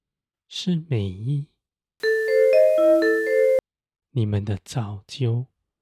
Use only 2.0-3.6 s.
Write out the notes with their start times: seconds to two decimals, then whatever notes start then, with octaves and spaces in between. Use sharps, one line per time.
2.03 A4
2.28 C5
2.53 D#5
2.78 E4
3.02 A4
3.27 C5